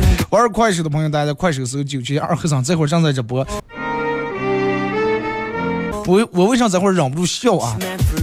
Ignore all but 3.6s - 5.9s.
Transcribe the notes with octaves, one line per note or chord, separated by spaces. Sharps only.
D3 A3 C4 D#4 A#4
C3 G3 D4 G4
A#2 A3 D#4 A4
A4
F2 D3 F3 A3 C4 A#4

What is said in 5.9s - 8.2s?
我我为啥这会儿忍不住笑啊？